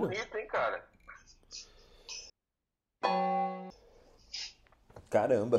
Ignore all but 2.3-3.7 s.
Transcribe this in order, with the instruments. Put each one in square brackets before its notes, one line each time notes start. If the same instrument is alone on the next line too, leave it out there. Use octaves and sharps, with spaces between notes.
[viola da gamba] F#3 [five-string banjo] B4 C#5 A5 [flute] G5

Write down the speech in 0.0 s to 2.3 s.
Bonito, hein, cara?